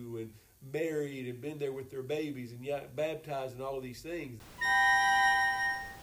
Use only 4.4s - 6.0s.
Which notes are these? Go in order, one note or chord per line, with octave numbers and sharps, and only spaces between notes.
G5 B5 A#6